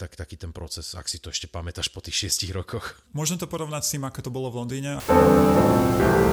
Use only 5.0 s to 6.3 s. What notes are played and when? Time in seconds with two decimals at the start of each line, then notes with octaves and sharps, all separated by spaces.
5.09 E2 D3 G3 C4 A4
5.54 B1 A2 F3 C4
6.00 C2 C3 E3 A3 G4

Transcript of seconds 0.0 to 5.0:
tak, taký ten proces, ak si to ešte pamätáš po tých šiestich rokoch? Môžem to porovnať s tým, ako to bolo v Londýne.